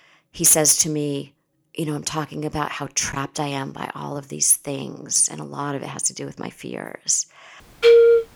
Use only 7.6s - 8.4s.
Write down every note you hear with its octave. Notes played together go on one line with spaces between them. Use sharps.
A#4